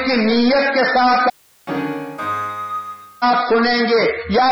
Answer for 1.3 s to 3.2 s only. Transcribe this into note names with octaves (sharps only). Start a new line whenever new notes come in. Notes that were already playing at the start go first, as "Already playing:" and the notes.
D3 D#3 C#4
G#2 D#6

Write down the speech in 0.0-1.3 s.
کی نیت کے ساتھ